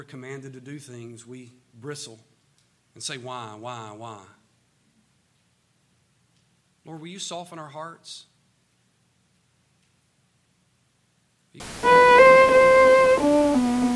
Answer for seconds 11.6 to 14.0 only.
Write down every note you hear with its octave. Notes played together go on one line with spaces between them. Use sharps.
B4
C5
C5
D4
B3